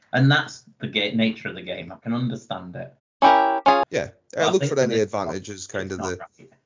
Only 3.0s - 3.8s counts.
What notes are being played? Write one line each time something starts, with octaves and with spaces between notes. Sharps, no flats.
C#4 E4 G4 A#4
C#4 F4 G#4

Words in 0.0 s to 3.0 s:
and that's the ga- nature of the game. I can understand it.